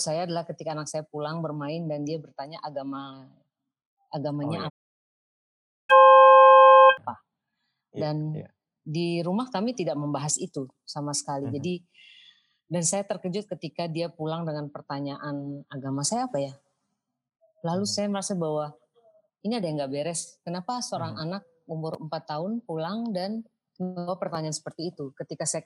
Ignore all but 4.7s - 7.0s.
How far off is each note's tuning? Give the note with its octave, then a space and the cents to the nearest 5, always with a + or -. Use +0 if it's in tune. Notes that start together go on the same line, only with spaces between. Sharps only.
C5 +15 G#5 +35 C6 +20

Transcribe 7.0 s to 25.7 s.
apa. Iya, dan yeah, yeah. di rumah kami tidak membahas itu sama sekali. Hmm. Jadi Dan saya terkejut ketika dia pulang dengan pertanyaan agama saya apa ya. Lalu saya merasa bahwa ini ada yang nggak beres. Kenapa seorang hmm. anak umur 4 tahun pulang dan membawa pertanyaan seperti itu. Ketika saya